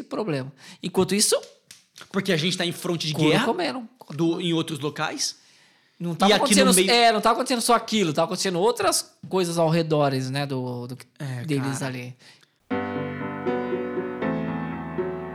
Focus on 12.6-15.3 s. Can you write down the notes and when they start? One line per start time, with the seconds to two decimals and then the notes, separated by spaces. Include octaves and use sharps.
12.71 G2 B3
12.96 D3
13.21 G2
13.46 F#3 B3
13.72 F#3
13.97 F#3
14.22 E2 A3 C4
14.48 E2
14.72 E2
14.98 F#3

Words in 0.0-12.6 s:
problema? Enquanto isso, Porque a gente está em fronte de couro guerra comeram. do, em outros locais. Não tava E aqui acontecendo, meio- é, não tava acontecendo só aquilo, tava acontecendo outras coisas ao redor, né, do, do- É, deles cara. ali.